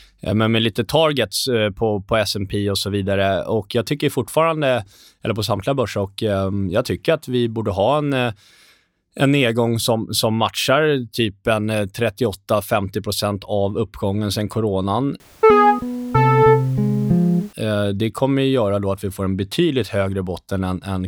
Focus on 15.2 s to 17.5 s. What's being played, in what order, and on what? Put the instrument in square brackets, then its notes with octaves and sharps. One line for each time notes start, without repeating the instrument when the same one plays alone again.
[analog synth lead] A4
[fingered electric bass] B3 [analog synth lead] G#4
[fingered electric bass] B3
[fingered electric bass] C3 [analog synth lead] A4
[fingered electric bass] C3
G#3
F3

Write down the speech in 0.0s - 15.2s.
Eh, men med lite targets eh, på, på S&P och så vidare. Och Jag tycker fortfarande, eller på samtliga börser, och um, jag tycker att vi borde ha en eh, en nedgång som, som matchar typ en eh, 38-50 av uppgången sen coronan.